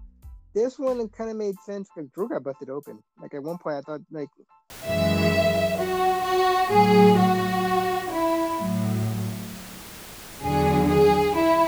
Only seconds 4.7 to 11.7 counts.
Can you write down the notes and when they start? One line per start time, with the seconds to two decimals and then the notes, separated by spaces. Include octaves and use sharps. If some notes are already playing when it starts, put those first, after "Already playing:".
4.85 F#2 E3 G#3 E5
5.78 F#4
6.23 F#4
6.71 A2 F#3 G#4
7.17 F#4
8.10 E4
8.56 A2 F#3
10.42 E2 D3 F#3 G#4
10.88 G#4
11.35 E4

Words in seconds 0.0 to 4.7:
This one kind of made sense because Drew got busted open. Like at one point, I thought like